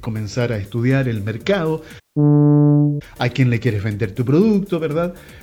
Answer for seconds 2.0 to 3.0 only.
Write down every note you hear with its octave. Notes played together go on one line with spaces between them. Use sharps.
D3